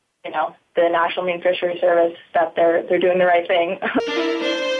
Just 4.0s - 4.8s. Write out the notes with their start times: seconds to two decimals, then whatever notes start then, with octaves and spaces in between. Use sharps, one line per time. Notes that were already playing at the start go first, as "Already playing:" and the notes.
Already playing: A#4
4.09 D4
4.17 E4
4.42 D4 C5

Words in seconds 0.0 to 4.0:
you know, the National Marine Fisheries Service that they're they're doing the right thing.